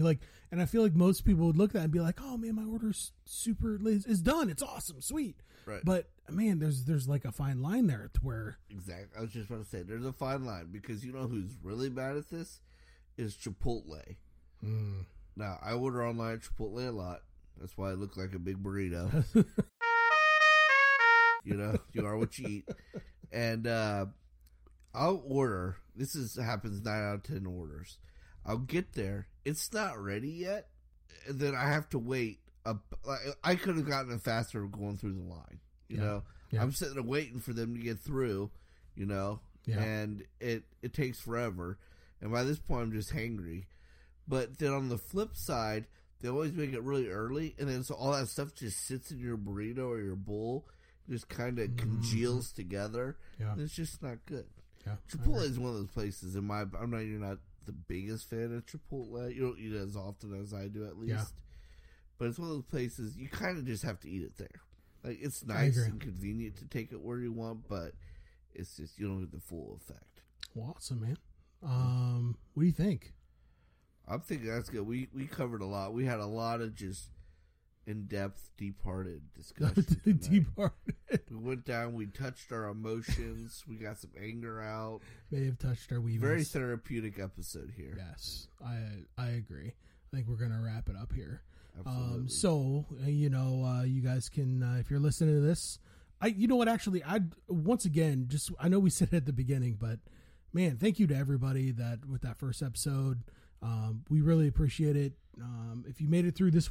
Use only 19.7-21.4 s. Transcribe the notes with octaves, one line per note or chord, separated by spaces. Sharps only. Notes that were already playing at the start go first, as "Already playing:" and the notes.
A#4
D#5
D#5
C#5
A#4